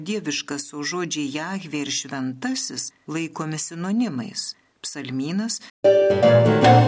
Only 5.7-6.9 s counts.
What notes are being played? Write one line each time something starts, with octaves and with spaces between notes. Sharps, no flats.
G4 D5
G2 G3
A#2 E3 G#3 D5 F5
D#3 F#3 A3
A#2 C4 D4 B4 C5 F#5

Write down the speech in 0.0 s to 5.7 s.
dieviškas, o žodžiai Jahve ir šventasis laikomi sinonimais psalmynas